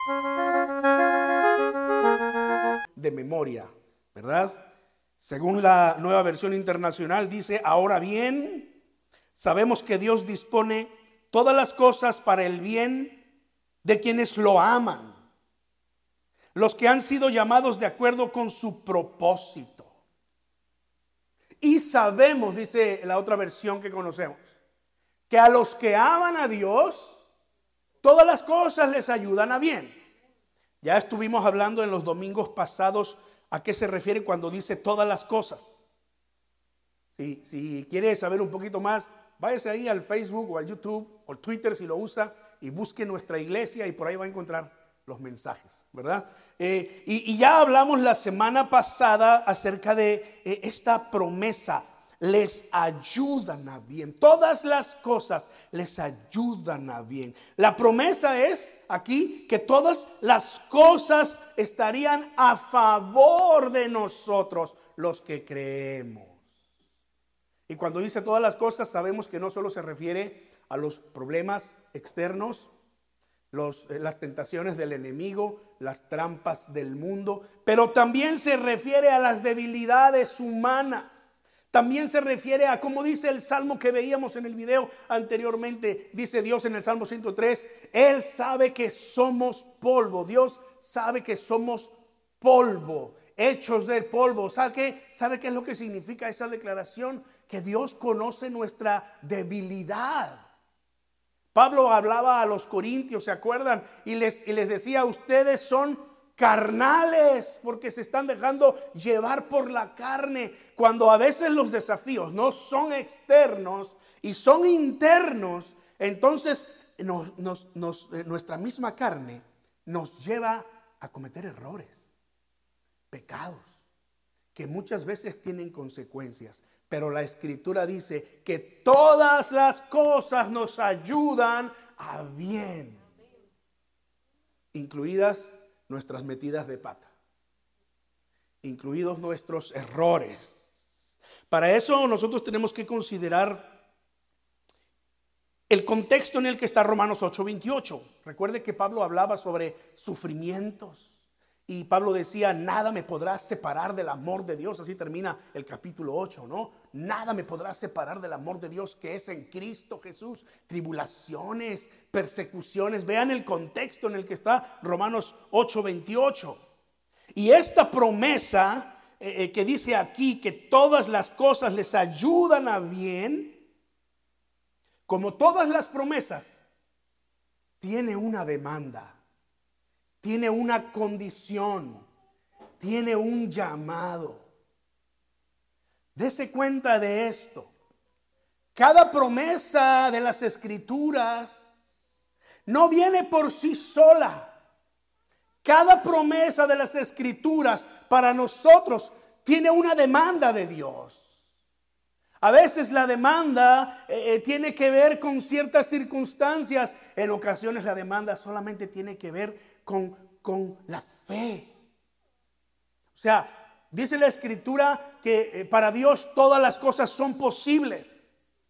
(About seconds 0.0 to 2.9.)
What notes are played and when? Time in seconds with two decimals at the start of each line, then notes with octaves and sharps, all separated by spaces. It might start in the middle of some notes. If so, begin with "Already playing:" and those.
Already playing: C6
0.08 C#4
0.23 C#4
0.37 F4
0.53 C#4
0.68 C#4
0.83 C#4 G#5
0.98 F4
1.13 C#4
1.28 F4
1.43 G#4
1.58 C#4
1.73 C#4
1.88 G#4
2.03 A#3 G#5
2.18 A#3
2.33 A#3
2.48 F4
2.63 A#3